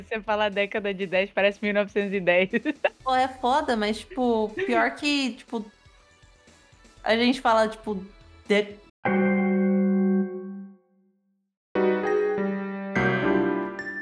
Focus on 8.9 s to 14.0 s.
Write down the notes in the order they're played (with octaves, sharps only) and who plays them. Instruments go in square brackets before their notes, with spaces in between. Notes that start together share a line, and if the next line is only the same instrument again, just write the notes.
[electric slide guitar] G3 F#4 C5 G5
[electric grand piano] G3 D#4 F#4 B4
G#4 G5 A#6
G3
C2 F#3 A#3 G6 B6 C7
G3 D4 E4 F4 G4
A6